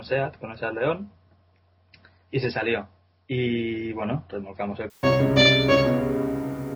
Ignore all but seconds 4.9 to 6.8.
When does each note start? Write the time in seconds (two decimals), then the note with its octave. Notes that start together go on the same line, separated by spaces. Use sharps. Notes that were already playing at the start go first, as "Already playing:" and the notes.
5.03 C2 C3 C#5
5.19 C#2 C#3
5.36 C2 C3 D5
5.69 C#2 C#3 C#5
5.85 B2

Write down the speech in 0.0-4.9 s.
SEAT, con un SEAT León, y se salió. Y bueno, remolcamos el